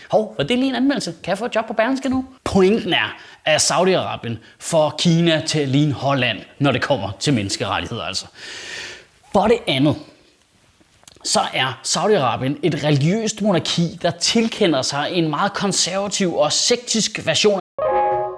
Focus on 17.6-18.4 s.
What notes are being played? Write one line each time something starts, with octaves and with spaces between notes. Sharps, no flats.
F#4 C5 C#5 D#5 G#5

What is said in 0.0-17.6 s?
Hov, var det lige en anmeldelse? Kan jeg få et job på Berlingske nu? Pointen er, at Saudi-Arabien får Kina til at ligne Holland, når det kommer til menneskerettigheder altså. For det andet, så er Saudi-Arabien et religiøst monarki, der tilkender sig en meget konservativ og sektisk version